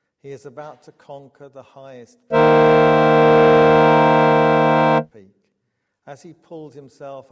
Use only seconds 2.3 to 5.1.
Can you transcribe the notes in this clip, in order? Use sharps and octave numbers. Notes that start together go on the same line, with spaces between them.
D#3 A#3 A#4 C5 E5